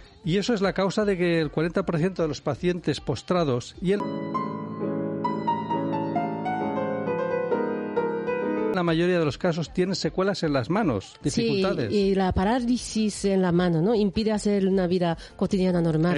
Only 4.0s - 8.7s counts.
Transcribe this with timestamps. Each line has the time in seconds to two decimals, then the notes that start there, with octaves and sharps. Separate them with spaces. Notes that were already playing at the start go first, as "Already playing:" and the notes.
Already playing: A2 E3 G#3 C#4 B5
4.34 A2 C6
4.80 E3 G#3 C#4
5.24 A2 B5
5.47 A#5
5.70 E3 G#3 C#4 A#5
5.93 A5
6.15 A2 F5
6.45 F#5
6.61 E3 G#3 C#4
6.76 C5
7.06 F3 B4
7.18 C5
7.30 B4
7.51 G#3 B3 D#4 A#4
7.96 F3 A#4
8.27 B4
8.42 G#3 B3 D#4
8.57 A4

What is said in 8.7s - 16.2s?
la mayoría de los casos tienen secuelas en las manos, dificultades. Sí, y la parálisis en la mano, ¿no? Impide hacer una vida cotidiana normal.